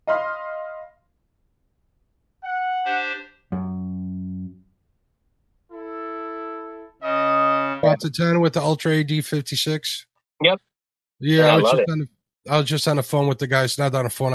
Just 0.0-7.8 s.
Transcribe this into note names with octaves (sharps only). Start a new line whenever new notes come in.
D#5 F5 B5 C6 F6
F#5
D4 G4 C5
F#2
E4 A4
C#3 D#5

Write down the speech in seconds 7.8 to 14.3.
bought the ten with the Ultra AD fifty six. Yep. Yeah, Yeah, I I was just it. on the, I was just on the phone with the guys. Not on the phone.